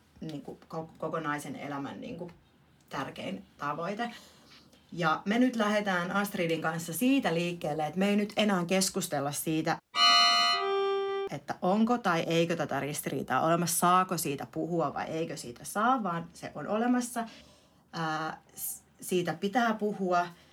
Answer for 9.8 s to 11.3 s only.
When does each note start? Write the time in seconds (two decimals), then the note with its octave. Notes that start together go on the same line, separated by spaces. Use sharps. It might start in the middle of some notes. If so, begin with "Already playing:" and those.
9.96 F5 B5 D6 D#6 F6 F#6
10.56 G4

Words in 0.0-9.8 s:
niin kuin, kokonaisen elämän niin kuin, tärkein tavoite. Ja me nyt lähdetään Astridin kanssa siitä liikkeelle, että me ei nyt enää keskustella siitä,